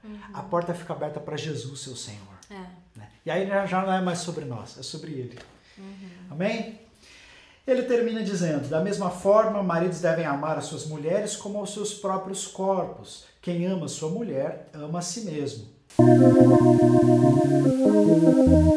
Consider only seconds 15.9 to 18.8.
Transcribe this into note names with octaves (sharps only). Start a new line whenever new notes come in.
B2 D#4 F4
C4
B2
B2
B2
B2
C#3
C#3
C4
G#3 D#4
E3
C4
E2 D#4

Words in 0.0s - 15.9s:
Uhum. A porta fica aberta para Jesus ser o Senhor. É. Né? E aí já não é mais sobre nós, é sobre Ele. Uhum. Amém? Ele termina dizendo: Da mesma forma, maridos devem amar as suas mulheres como aos seus próprios corpos. Quem ama sua mulher, ama a si mesmo.